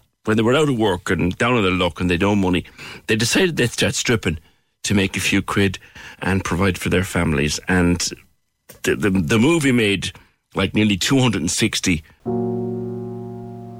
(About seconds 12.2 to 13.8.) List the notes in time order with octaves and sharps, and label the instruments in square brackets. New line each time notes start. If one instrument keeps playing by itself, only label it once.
[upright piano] A#2 F#3 A#3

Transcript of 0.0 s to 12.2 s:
when they were out of work and down on their luck and they'd no money, they decided they'd start stripping to make a few quid and provide for their families. And the, the, the movie made like nearly $260